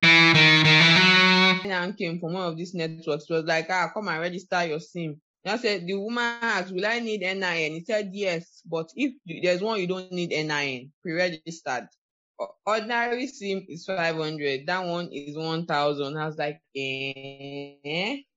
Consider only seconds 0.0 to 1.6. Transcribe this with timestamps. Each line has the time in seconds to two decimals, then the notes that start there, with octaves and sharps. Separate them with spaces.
0.03 E3
0.34 D#3
0.65 D#3
0.80 E3
0.96 F#3